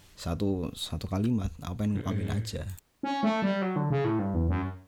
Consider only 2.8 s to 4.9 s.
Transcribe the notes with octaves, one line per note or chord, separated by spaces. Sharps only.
C#4
A3
G3
F#3
D3
C#3
A2
G2
E2
F#2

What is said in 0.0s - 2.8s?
satu satu kalimat apa yang ngungkapin aja